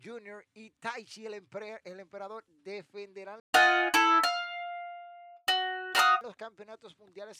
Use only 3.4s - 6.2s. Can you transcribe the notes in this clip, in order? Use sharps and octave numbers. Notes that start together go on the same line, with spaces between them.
F4 D#5 F#5 G#5
E4 A4
F5
F#4
F#4 F5 A#5 D#6